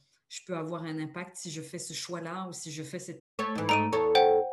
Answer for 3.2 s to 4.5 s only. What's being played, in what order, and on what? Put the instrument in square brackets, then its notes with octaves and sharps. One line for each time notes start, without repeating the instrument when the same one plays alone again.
[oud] A3 C#5
G#2 E3
[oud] G#2 A3 D#5 [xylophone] A#5 D7 D#7
[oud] E2 A4 C#5
[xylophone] C5 F#5 G5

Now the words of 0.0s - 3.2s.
je peux avoir un impact si je fais ce choix-là ou si je fais cette